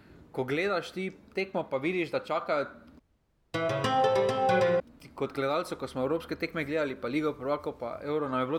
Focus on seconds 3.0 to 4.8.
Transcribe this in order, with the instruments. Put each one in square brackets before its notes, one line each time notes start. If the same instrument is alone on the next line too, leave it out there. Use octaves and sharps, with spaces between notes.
[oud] E3
C#3
C4
A4
G3
C4
F#3
F3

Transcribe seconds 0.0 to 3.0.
ko gledaš ti tekmo, pa vidiš, da čakajo.